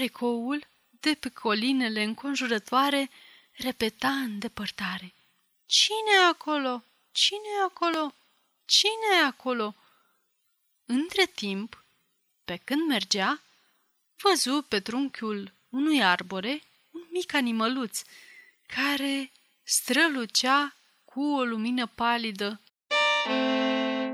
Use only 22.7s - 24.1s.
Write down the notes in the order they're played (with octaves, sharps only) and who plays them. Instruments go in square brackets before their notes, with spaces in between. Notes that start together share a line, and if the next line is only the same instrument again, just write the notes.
[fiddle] D5 A#5
A3 C4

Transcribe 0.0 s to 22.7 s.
ecoul, de pe colinele înconjurătoare, repeta în depărtare. Cine e acolo? Cine e acolo? Cine e acolo?" Între timp, pe când mergea, văzu pe trunchiul unui arbore un mic animăluț care strălucea cu o lumină palidă